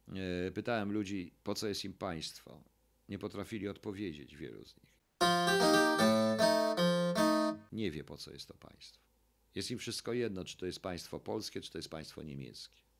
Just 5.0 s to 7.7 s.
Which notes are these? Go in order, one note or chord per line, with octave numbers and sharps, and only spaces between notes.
F3 F4
G4
A#3 D#4
G4
A2 A4
A3 D#4
F3
A3 D#4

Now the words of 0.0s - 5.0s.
e, Pytałem ludzi, po co jest im państwo. Nie potrafili odpowiedzieć wielu z nich.